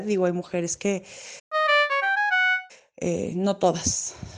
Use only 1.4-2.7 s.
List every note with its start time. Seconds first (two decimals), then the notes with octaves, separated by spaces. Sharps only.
1.53 D#5
1.68 D5
1.90 C#5
2.02 G5
2.16 G#5
2.31 F#5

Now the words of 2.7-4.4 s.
eh, no todas